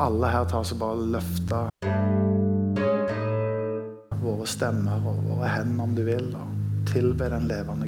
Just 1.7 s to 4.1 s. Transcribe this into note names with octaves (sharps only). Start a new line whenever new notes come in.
G2 A3
G#3 C#4 C#5
A2 D#4